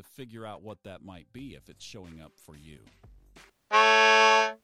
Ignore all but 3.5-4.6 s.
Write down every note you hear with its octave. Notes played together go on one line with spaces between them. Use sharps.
A3 C#5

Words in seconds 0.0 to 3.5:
figure out what that might be if it's showing up for you.